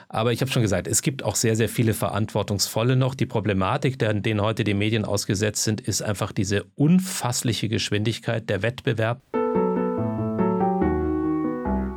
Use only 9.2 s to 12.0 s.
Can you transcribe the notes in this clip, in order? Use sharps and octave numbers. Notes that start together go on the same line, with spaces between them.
B3 A4
F#3 A4
B3 A4
A2
A2
F#3 A4
F#3 G4
D#2 F#4
D#3
D#3
B3
C2